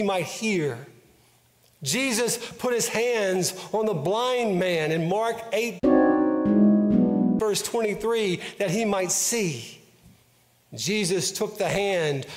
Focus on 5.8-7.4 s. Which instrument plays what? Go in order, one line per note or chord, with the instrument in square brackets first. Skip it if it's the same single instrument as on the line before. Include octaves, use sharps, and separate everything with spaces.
[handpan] C4 D4 D#4 F#4 C#5 D5
G#3 E4
F#3 B3 D4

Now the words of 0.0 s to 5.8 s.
might hear. Jesus put his hands on the blind man in Mark 8,